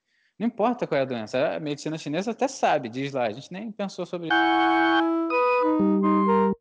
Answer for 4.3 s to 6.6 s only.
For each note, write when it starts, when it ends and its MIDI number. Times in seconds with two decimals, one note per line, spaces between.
4.31 5.36 64
4.31 5.00 78
4.31 5.07 80
4.31 5.00 85
4.31 5.00 91
5.30 5.76 71
5.30 5.62 87
5.63 5.97 63
5.80 6.53 55
6.03 6.20 63
6.03 6.45 84
6.27 6.48 70